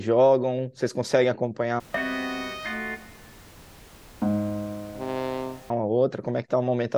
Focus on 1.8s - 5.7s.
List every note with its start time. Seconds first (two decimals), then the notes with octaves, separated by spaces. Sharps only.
1.94 G3 B3 C4 F#4 D#5 E5
2.65 A3 D#4 F4 F#4
4.22 G#2
4.97 C3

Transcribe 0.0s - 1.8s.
jogam? Vocês conseguem acompanhar